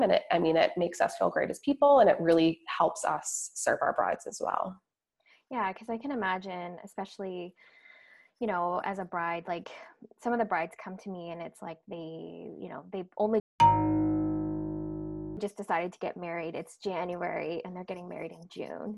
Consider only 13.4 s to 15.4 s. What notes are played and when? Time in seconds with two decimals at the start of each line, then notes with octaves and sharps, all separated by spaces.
13.60 G#1 A#5